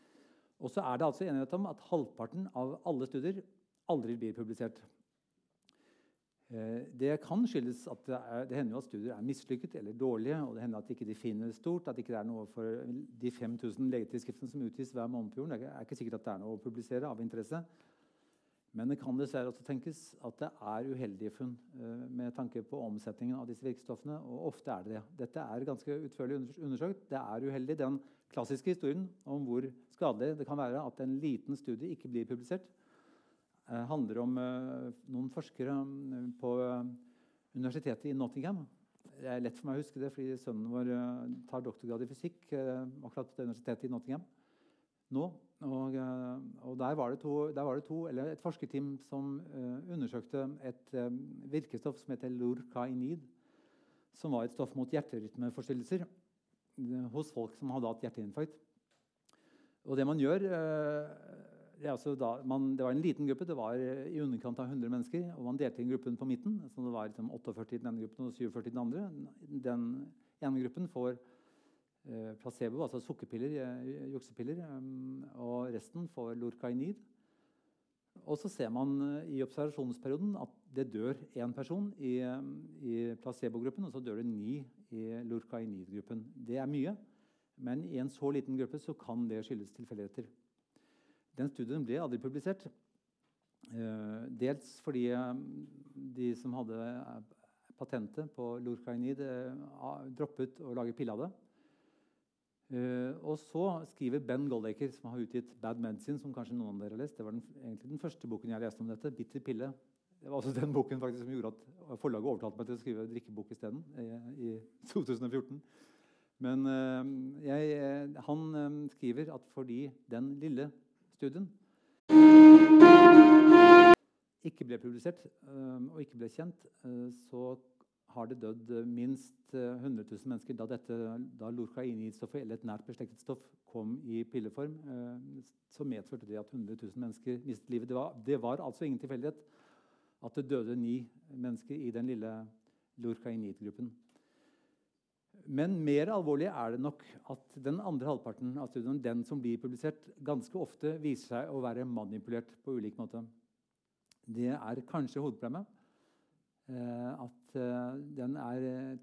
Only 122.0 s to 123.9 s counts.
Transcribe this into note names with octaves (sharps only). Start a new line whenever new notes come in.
D#4
F4
D#4
F4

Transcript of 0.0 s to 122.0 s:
Og så er det altså enighet om at halvparten av alle studier aldri blir publisert. Eh, det kan skyldes at det, er, det hender at studier er mislykket eller dårlige. og det hender at de ikke finner stort, at det ikke er noe for de 5000 legetidsskriftene som utgis hver måned på jorden. Det er ikke sikkert at det er noe å publisere av interesse. Men det kan dessverre også tenkes at det er uheldige funn eh, med tanke på omsetningen av disse virkestoffene. Og ofte er det det. Dette er ganske utførlig undersøkt. Det er uheldig. Den klassiske historien om hvor skadelig det kan være at en liten studie ikke blir publisert, handler om eh, noen forskere eh, på universitetet i Nottingham. Det er lett for meg å huske det, fordi sønnen vår tar doktorgrad i fysikk akkurat på universitetet i Nottingham nå. Og, og der, var to, der, var det to, eller et forskerteam som undersøkte et virkestoff som heter lurkainid, som var et stoff mot hjerterytmeforstyrrelser hos folk som hadde hatt hjerteinfarkt. Og det man gjør da, man, det, var en liten gruppe, det var eh, i underkant av 100 mennesker. og Man delte inn gruppen på midten. så Det var liksom 48 i den ene gruppen og 47 i den andre. Den ene gruppen får eh, placebo, altså sukkerpiller, eh, juksepiller. Um, og resten får lorcainid. Og så ser man eh, i observasjonsperioden at det dør én person i, i placebo-gruppen, og så dør det ni i lorcainid-gruppen. Det er mye, men i en så liten gruppe så kan det skyldes tilfeldigheter. Den studien ble aldri publisert. Eh, dels fordi eh, de som hadde eh, patentet på Lurkainid, droppet å lage pille av det. og så skriver Ben Goldacre, som har utgitt 'Bad Medicine', som kanskje noen av dere har lest. Det var den, egentlig den første boken jeg leste om dette. 'Bitter pille'. Det var også den boken faktisk som gjorde at forlaget overtalte meg til å skrive drikkebok isteden. I, i 2014. Men jeg, han skriver at fordi den lille studien